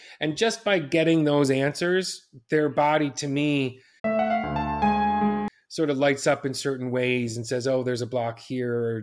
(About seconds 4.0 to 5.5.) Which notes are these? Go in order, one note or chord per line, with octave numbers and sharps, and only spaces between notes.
A3 E5
F#5
F5
D2
A5
G#3 G#5
G#3